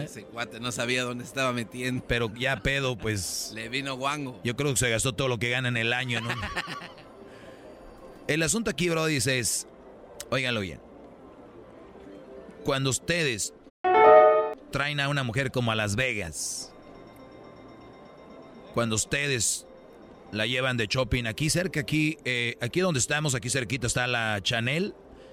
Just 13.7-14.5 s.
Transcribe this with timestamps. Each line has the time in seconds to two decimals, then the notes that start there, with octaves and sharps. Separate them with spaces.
13.84 F#4
13.94 A4
14.04 D#5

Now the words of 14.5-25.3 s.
traen a una mujer como a Las Vegas, cuando ustedes la llevan de shopping aquí cerca, aquí, eh, aquí donde estamos, aquí cerquita está la Chanel,